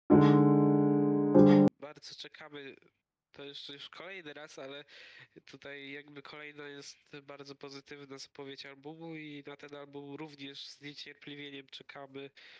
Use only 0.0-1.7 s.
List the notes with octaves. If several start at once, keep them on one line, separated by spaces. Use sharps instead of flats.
D3 G#3 D#4
D3 G3 D4 G#4 C5